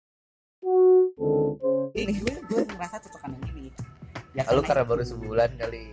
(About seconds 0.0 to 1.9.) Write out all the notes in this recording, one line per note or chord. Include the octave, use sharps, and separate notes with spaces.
F#4
C#2 D3 D#3 C4 A4
C#3 C5